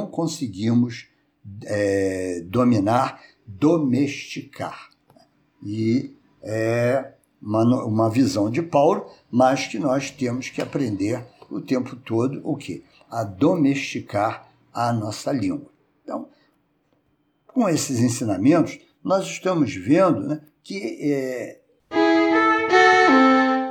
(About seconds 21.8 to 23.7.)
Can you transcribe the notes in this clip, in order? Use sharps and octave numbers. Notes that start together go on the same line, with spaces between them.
E4 G#4
A4
F#4 A4
C4 A4